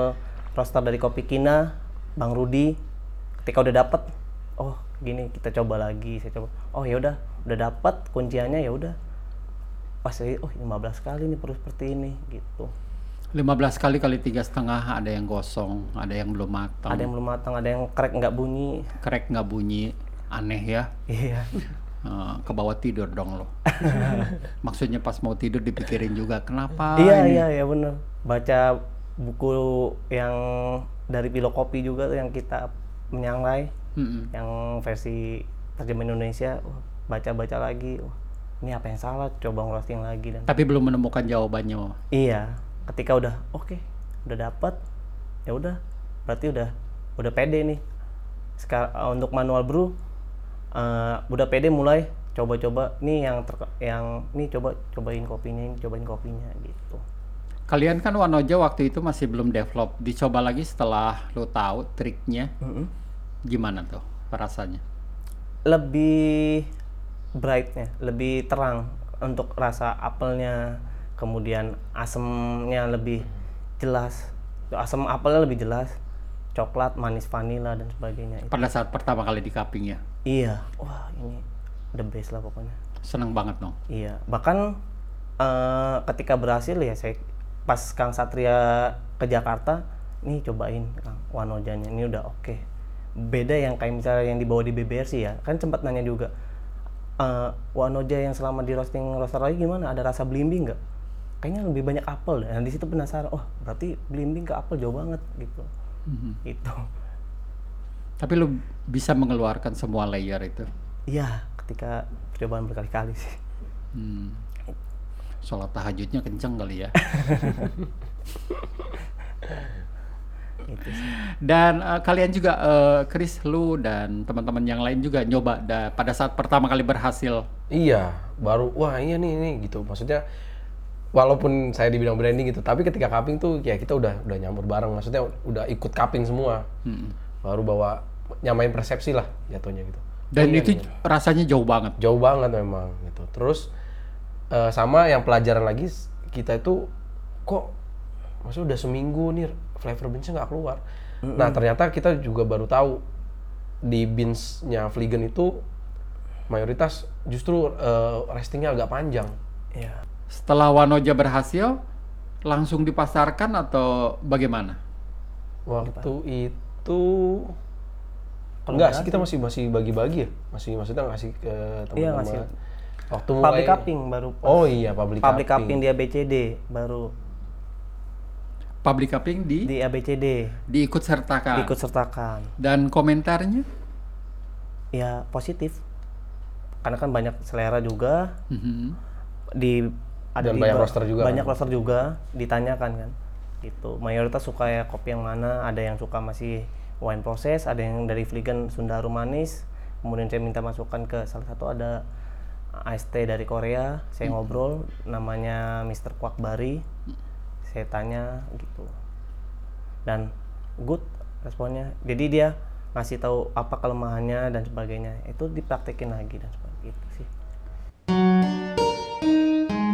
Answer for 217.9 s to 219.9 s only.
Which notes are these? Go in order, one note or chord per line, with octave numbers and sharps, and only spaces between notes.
F#3
D4
A#4
D#4
G#3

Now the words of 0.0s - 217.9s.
roster dari Kopi Kina Bang Rudi ketika udah dapet oh gini kita coba lagi saya coba. Oh ya udah udah dapat kunciannya ya udah. Pas oh 15 kali nih perlu seperti ini gitu 15 kali kali tiga setengah ada yang gosong, ada yang belum matang, ada yang belum matang ada yang crack nggak bunyi crack nggak bunyi, aneh ya. iya Eh, ke bawah tidur dong lo. Maksudnya pas mau tidur dipikirin juga kenapa iya ini? iya iya bener baca buku yang dari Pilo Kopi juga tuh yang kita menyangrai Mm-mm. yang versi terjemahan Indonesia baca-baca lagi wah, ini apa yang salah coba ngerosting lagi dan Tapi belum menemukan jawabannya. iya ketika udah oke udah dapat ya udah berarti udah udah pede nih. Sekarang untuk manual brew eh, udah pede mulai coba-coba nih yang ter- yang nih coba cobain kopinya ini cobain kopinya gitu. Kalian kan Wanoja waktu itu masih belum develop, dicoba lagi setelah lo tahu triknya, gimana tuh rasanya? lebih brightnya lebih terang untuk rasa apelnya kemudian asemnya lebih jelas. Asam apelnya lebih jelas. Coklat manis vanila dan sebagainya. Pada saat pertama kali di cupping ya, iya. Wah ini the best lah pokoknya. Seneng banget dong. iya. Bahkan eh, ketika berhasil ya saya pas Kang Satria ke Jakarta nih cobain Kang Wanojanya. Ini udah oke. Beda yang kayak misalnya yang dibawa di BBRC ya. Kan sempat nanya juga eh, Wanoja yang selama di roasting roaster lagi gimana? Ada rasa belimbing nggak? Kayaknya lebih banyak apel deh. Nah di situ penasaran. Oh berarti belimbing ke apel jauh banget gitu. Mhm. Itu. Tapi lu bisa mengeluarkan semua layer itu. Iya, ketika percobaan berkali-kali sih. Hmm. Sholat tahajudnya kenceng kali ya. Itu sih. Dan eh, kalian juga, eh, Chris, lu dan teman-teman yang lain juga nyoba da- pada saat pertama kali berhasil. Iya, baru wah iya nih ini gitu. Maksudnya walaupun saya di bidang branding gitu, tapi ketika cupping tuh ya kita udah udah nyampur bareng. Maksudnya udah ikut cupping semua. Hmm. Baru bawa nyamain persepsi lah jatuhnya gitu. Dan iya itu nih, rasanya jauh banget. jauh banget memang gitu. Terus eh, sama yang pelajaran lagi kita itu kok maksudnya udah seminggu nih flavor beansnya nggak keluar. Nah ternyata kita juga baru tahu di beansnya Vliegen itu mayoritas justru eh, restingnya agak panjang. Iya. Setelah Wanoja berhasil, langsung dipasarkan atau bagaimana? Waktu itu Kalau enggak nggak sih kita masih masih bagi-bagi ya, masih maksudnya ngasih ke Iya, teman-teman. ngasih. Waktu mulai Public cupping baru. Oh iya public, Public cupping. cupping di ABCD baru Public cupping di di ABCD diikut sertakan. ikut sertakan. Dan komentarnya? Ya positif. Karena kan banyak selera juga Mhm. di Dan di banyak ba- roster juga banyak kan? roster juga ditanyakan kan? Itu mayoritas suka ya kopi yang mana ada yang suka masih wine proses ada yang dari vegan Sunda Harum Manis. Kemudian saya minta masukan ke salah satu ada tea dari Korea saya ngobrol namanya Mr. Kwak Bari. Saya tanya gitu. Dan good responnya. Jadi dia ngasih tahu apa kelemahannya dan sebagainya. Itu dipraktekin lagi dan sebagainya. Itu sih.